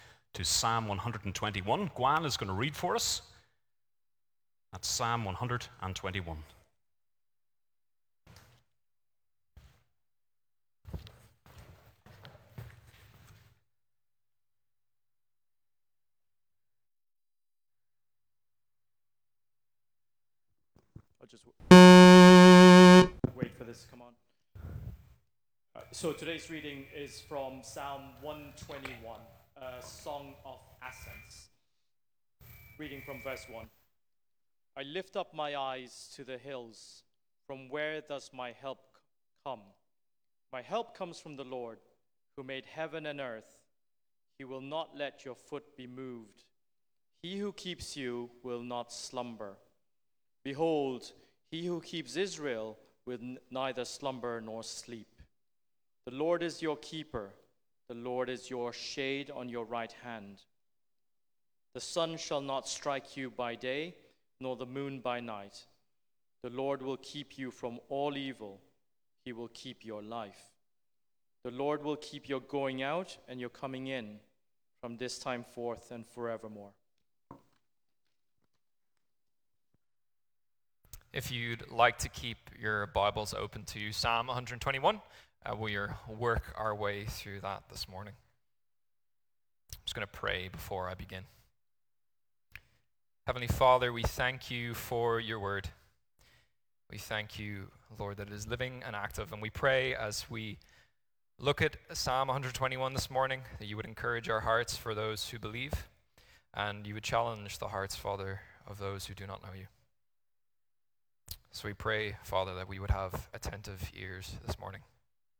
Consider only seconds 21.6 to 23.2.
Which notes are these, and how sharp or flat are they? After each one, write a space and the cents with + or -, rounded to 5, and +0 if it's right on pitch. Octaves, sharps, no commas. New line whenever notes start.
F#3 -35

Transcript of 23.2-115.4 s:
wait for this to come on. Uh, so today's reading is from Psalm 121, a song of ascents. Reading from verse 1 I lift up my eyes to the hills. From where does my help come? My help comes from the Lord, who made heaven and earth. He will not let your foot be moved. He who keeps you will not slumber. Behold, he who keeps Israel will neither slumber nor sleep. The Lord is your keeper, the Lord is your shade on your right hand. The sun shall not strike you by day, nor the moon by night. The Lord will keep you from all evil. He will keep your life. The Lord will keep your going out and your coming in from this time forth and forevermore. If you'd like to keep your Bibles open to Psalm 121, uh, we'll work our way through that this morning. I'm just going to pray before I begin. Heavenly Father, we thank you for your word. We thank you, Lord, that it is living and active. And we pray as we look at Psalm 121 this morning that you would encourage our hearts for those who believe, and you would challenge the hearts, Father, of those who do not know you. So we pray, Father, that we would have attentive ears this morning.